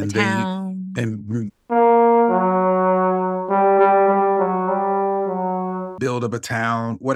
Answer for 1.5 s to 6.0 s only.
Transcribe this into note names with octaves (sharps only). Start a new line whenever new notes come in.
A#3
F#3
G3
G3
G3
F#3
G3
F#3